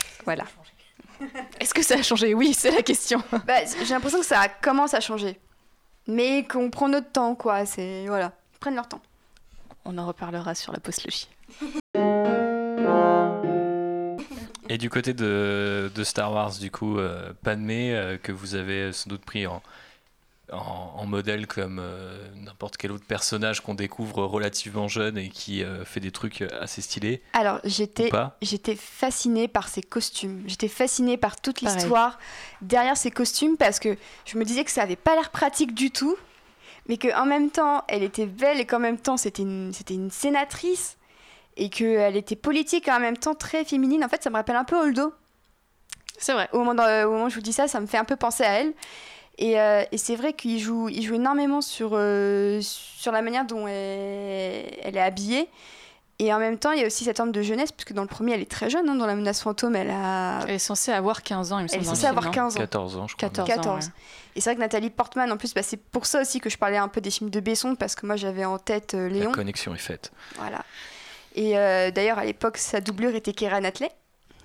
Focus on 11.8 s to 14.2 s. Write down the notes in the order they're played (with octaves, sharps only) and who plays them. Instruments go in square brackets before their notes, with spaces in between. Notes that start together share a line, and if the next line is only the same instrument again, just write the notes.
[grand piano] G#3
A#3
A#3
[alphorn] F3 [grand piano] G#3
[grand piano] F3